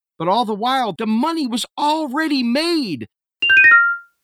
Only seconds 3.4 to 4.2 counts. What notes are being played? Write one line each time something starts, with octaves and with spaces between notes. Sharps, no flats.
F7
G6
D#7
A#6
F6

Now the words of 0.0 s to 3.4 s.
but all the while, the money was already made.